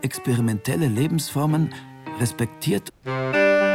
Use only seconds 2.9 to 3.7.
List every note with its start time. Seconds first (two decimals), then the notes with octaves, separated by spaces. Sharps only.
3.06 C3
3.33 G3 D4
3.59 G3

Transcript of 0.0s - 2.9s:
experimentelle Lebensformen respektiert